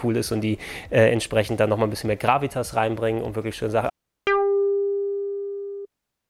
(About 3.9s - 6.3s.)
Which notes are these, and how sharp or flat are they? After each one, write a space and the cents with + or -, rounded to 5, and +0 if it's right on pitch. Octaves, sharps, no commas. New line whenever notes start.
G4 +35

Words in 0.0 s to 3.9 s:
cool ist und die äh, entsprechend dann nochmal ein bisschen mehr Gravitas reinbringen und wirklich schöne Sachen.